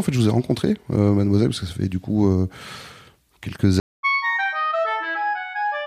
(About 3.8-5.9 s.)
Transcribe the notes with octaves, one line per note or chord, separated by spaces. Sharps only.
C#6
A#5
G5
D#5
E5
A4
E4
G#5
F#5
G#5
D5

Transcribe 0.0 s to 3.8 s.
en fait, je vous ai rencontré, mademoiselle, parce que ça fait du coup quelques